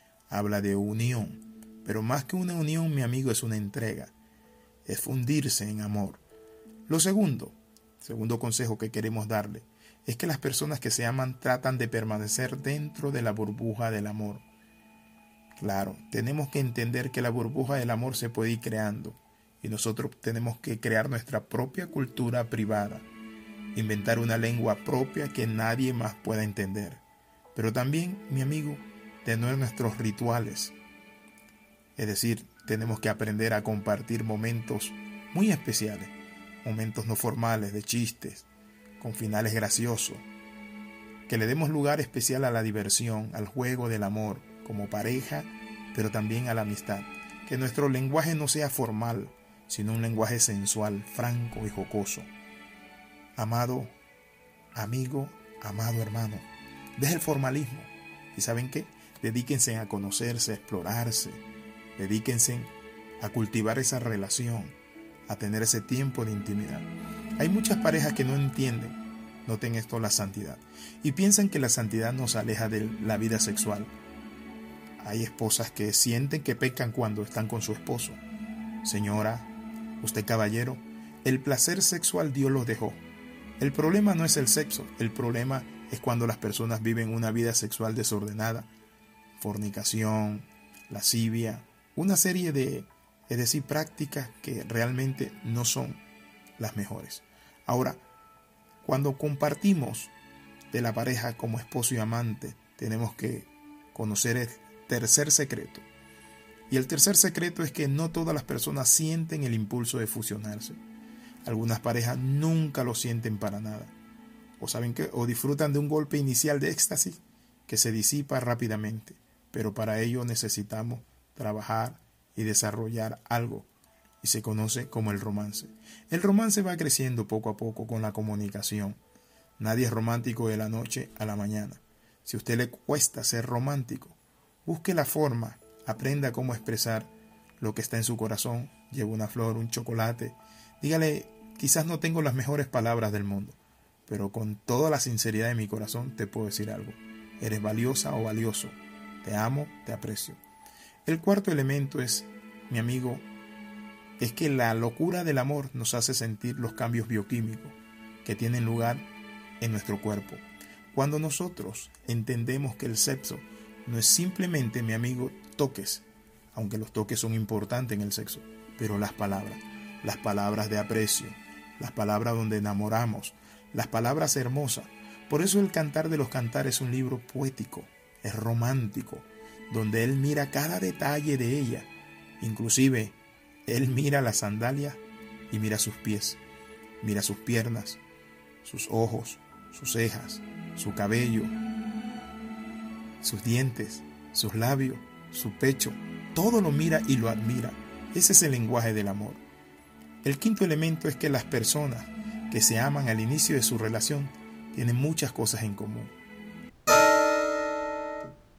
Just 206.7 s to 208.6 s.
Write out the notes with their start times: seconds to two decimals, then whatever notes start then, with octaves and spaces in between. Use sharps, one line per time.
206.87 D4 D#4 A4 A#4 D5 D#5